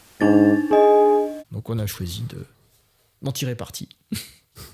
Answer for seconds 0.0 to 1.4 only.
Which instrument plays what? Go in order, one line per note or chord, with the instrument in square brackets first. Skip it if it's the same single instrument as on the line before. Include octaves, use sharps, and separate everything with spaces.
[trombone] G#2 [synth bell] D4 D#4 A6
[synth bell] D4 D#5 [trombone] G#4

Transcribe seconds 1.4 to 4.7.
Donc on a choisi de, d'en tirer parti.